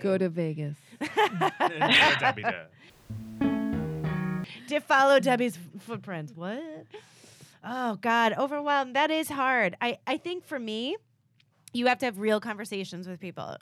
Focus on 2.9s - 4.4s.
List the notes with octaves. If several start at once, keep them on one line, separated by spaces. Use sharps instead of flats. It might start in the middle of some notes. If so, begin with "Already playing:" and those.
A2
A3 C#4
D#2
D#3 F#3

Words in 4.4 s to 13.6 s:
to follow Debbie's f- footprints. What? Oh God, overwhelmed. That is hard. I I think for me, you have to have real conversations with people.